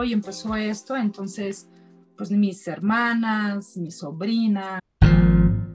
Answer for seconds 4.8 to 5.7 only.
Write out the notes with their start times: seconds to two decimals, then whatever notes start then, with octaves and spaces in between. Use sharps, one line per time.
5.01 G#1 A#2 D#3 F3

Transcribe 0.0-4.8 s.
y empezó esto, entonces, pues mis hermanas, mi sobrina,